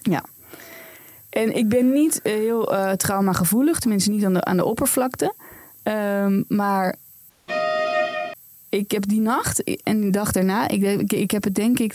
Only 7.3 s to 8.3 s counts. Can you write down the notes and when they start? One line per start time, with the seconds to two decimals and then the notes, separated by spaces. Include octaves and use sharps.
7.49 D#5 F5